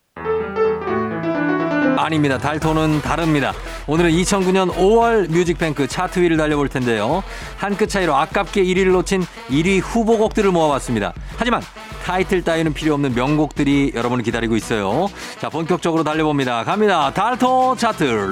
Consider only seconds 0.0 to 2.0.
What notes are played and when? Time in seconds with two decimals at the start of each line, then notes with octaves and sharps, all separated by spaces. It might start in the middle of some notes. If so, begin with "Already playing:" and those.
0.16 E2
0.25 A4
0.40 G3
0.56 A4
0.64 E2
0.81 G4
0.87 A2 F#4
1.11 E3
1.23 E4
1.34 E3 D4
1.49 F#4
1.59 E3 E4
1.71 D4
1.82 E3 C4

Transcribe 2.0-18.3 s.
아닙니다. 달토는 다릅니다. 오늘은 2009년 5월 뮤직뱅크 차트 위를 달려볼 텐데요. 한 끗 차이로 아깝게 1위를 놓친 1위 후보곡들을 모아봤습니다. 하지만 타이틀 따위는 필요 없는 명곡들이 여러분을 기다리고 있어요. 자, 본격적으로 달려봅니다. 갑니다. 달토 차트